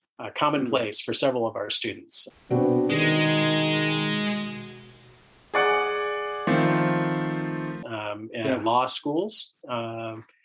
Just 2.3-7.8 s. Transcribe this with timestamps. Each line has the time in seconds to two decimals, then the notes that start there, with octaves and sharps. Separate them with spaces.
2.51 B2 B3 C4 D4 F#4
2.90 D#3 G#3 F#4
5.54 G#4 D5 F#5
6.47 D#3 F3 A3 C4